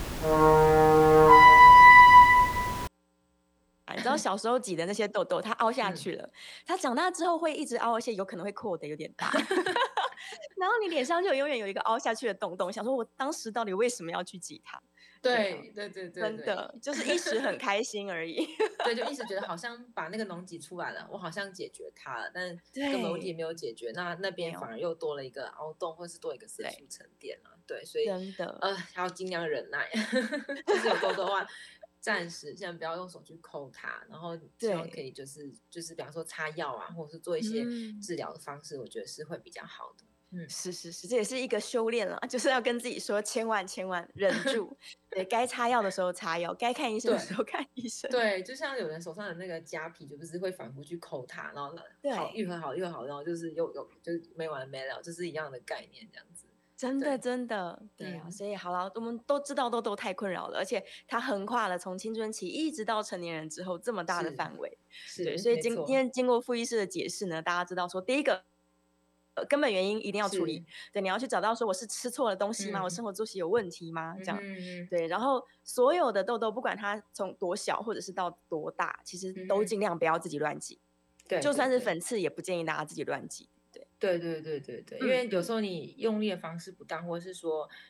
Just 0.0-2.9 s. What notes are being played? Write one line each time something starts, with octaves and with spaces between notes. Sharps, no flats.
D#3
B5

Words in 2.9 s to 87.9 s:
你知道小时候挤的那些痘痘，它凹下去了，它、嗯、长大之后会一直凹，而且有可能会扩得有点大。然后你脸上就永远有一个凹下去的洞洞，想说我当时到底为什么要去挤它？对对对对，真的就是一时很开心而已。对，就一直觉得好像把那个脓挤出来了，我好像解决它了，但根本问题没有解决，那那边反而又多了一个凹洞，或是多一个色素沉淀了。对，所以真的呃，还要尽量忍耐。就是有痘痘的话，暂时先不要用手去抠它，然后最好可以就是就是比方说擦药啊，或者是做一些治疗的方式，我觉得是会比较好的。嗯，是是是，这也是一个修炼了， 就是要跟自己说，千万千万忍住，对该擦药的时候擦药，该看医生的时候看医生。对，就像有人手上的那个痂皮，就不是会反复去抠它，然后好愈合好愈合好，然后就是又又就是没完没了，就是一样的概念这样子。真的真的，对啊，所以好了，我们都知道痘痘太困扰了，而且它横跨了从青春期一直到成年人之后这么大的范围。是，对，所以今天经过傅医师的解释呢，大家知道说第一个。根本原因一定要处理，对，你要去找到说我是吃错了东西吗？嗯、我生活作息有问题吗？这样，嗯、对，然后所有的痘痘，不管它从多小或者是到多大，其实都尽量不要自己乱挤。对、嗯，就算是粉刺，也不建议大家自己乱挤。对，对，对，对，对，对，因为有时候你用力的方式不当，或者是说，